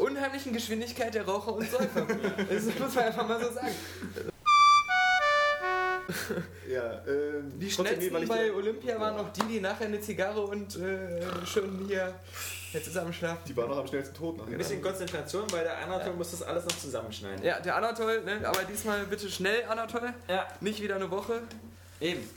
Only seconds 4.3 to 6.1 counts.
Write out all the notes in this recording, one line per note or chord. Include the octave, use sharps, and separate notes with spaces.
D6
F#5
D5
F#4